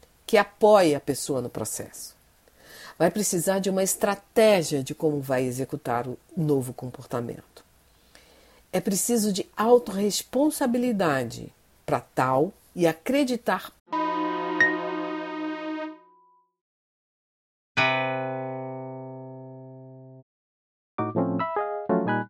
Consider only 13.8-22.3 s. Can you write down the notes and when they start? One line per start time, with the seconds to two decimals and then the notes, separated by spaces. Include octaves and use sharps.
13.93 F3 D#4 F#4 B5
14.61 A#6
17.77 C3 B4
20.98 A2 D#4 F#4 D6
21.15 A2 F3 A3 C4 C#4
21.39 E5 B5 E6
21.56 G#4 D#5 F5
21.89 F3 F#3 A3 C#4 F4 F#4
22.06 A#2 G3 D#4 G#5 B5 F#6